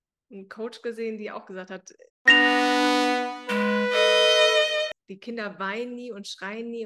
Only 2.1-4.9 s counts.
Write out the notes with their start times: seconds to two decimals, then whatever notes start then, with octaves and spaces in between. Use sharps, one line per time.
2.28 B3 D4 A#6 F7
3.49 G#3 B4
3.93 A4 D#5